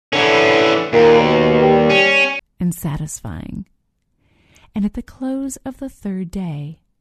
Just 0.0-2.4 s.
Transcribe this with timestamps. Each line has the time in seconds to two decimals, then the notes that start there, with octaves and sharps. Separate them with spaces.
0.13 D3 E3 C#4
0.93 D#2 A#2
1.19 B2
1.62 G3
1.90 C#4